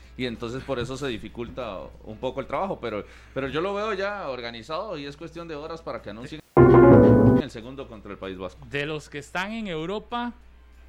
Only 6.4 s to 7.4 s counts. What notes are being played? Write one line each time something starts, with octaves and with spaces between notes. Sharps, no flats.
C2 B2 G3 F4
F#4
F4
C#4
A#1 A2 F3 G#3 B3
C3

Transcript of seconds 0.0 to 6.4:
Y entonces por eso se dificulta un poco el trabajo. Pero, pero yo lo veo ya organizado y es cuestión de horas para que anuncien